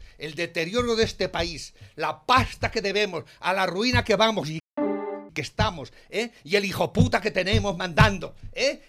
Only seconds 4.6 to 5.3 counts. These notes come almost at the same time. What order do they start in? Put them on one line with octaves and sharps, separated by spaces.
D4 G#3 G4